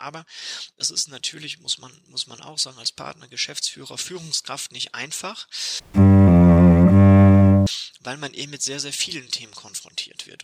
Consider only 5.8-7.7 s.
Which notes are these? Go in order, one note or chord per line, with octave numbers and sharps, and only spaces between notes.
G2
F2
G2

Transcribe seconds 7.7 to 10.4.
weil man eben mit sehr, sehr vielen Themen konfrontiert wird.